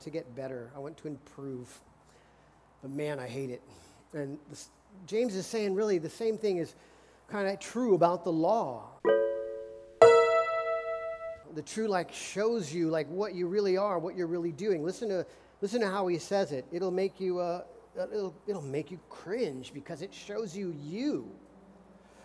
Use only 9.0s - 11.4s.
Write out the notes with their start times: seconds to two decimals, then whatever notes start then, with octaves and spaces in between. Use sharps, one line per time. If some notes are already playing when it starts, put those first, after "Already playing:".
9.05 F4 A4 C#5
10.02 A#4 C5 E5 A#5 E6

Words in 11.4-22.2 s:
The true like shows you like what you really are, what you're really doing. Listen to listen to how he says it. It'll make you uh, it'll, it'll make you cringe because it shows you you.